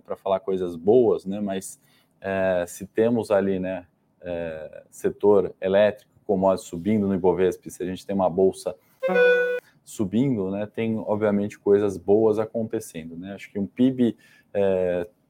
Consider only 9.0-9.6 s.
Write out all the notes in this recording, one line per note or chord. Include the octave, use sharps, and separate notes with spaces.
C5
F#3
B4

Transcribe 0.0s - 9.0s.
Para falar coisas boas, né? Mas é, se temos ali, né? É, setor elétrico, commodities subindo no Ibovespa, se a gente tem uma bolsa